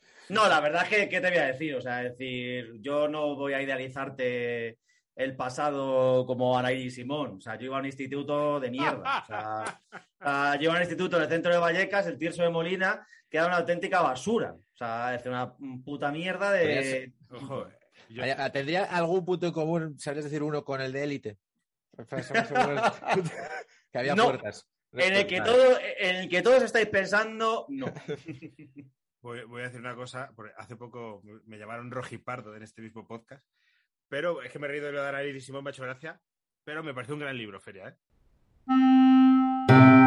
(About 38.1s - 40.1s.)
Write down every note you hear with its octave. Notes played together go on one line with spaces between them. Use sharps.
C4
C3 G5